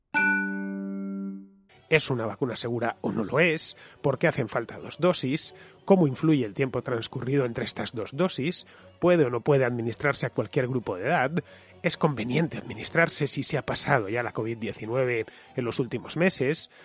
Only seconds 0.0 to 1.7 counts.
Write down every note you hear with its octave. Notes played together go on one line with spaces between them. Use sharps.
G3 D4 A5 F#6 D7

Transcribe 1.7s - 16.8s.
¿Es una vacuna segura o no lo es? ¿Por qué hacen falta dos dosis? ¿Cómo influye el tiempo transcurrido entre estas dos dosis? ¿Puede o no puede administrarse a cualquier grupo de edad? ¿Es conveniente administrarse si se ha pasado ya la COVID-19 en los últimos meses?